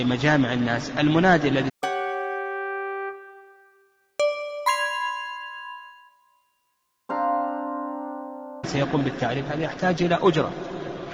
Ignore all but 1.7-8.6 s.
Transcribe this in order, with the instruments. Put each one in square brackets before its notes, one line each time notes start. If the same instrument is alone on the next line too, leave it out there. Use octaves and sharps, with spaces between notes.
[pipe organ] G4 [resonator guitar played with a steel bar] C#5 F#5
[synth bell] D5
B5 C6 G#6 F7
[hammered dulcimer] C4 D4 F5 A#5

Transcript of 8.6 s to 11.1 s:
سيقوم بالتعريف هذا يحتاج إلى أجرة.